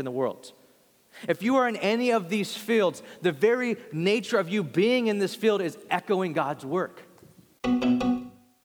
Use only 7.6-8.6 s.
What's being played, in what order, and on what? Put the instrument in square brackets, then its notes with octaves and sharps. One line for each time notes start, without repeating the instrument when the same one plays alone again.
[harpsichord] B3 F#4
B2 E4
B3 F#4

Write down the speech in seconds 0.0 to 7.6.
the world. If you are in any of these fields, the very nature of you being in this field is echoing God's work.